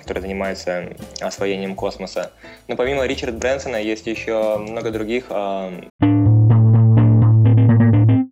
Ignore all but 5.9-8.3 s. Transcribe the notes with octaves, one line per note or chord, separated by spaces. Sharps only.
A2 D4
A2
A2
A2
A2 D4
A2
A2 C4
C4
A2 A#3
A#3
A2 D4
C4